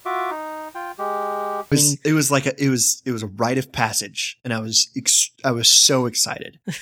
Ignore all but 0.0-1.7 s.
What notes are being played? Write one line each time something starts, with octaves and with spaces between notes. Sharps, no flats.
F4 F#4 E5 D6
D#4
F4 G5
G#3 G4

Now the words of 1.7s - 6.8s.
was, it was like a, it was, it was a rite of passage, and I was, ex- I was so excited.